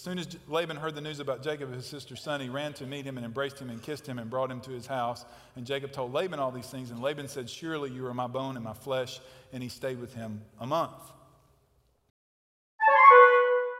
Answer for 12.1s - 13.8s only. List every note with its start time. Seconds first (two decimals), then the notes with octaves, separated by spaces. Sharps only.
12.81 A5
12.88 C#5
12.95 C6
13.03 C#6
13.10 B4